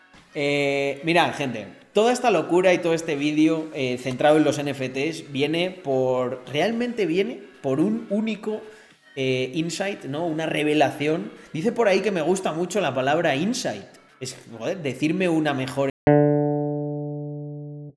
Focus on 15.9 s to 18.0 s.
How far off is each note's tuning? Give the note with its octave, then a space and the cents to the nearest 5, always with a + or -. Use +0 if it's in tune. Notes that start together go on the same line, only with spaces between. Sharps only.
D3 +0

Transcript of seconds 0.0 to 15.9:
Eh, mirad, gente, toda esta locura y todo este vídeo eh, centrado en los NFTs viene por. realmente viene por un único eh, insight, ¿no? Una revelación. Dice por ahí que me gusta mucho la palabra insight es, joder, decirme una mejor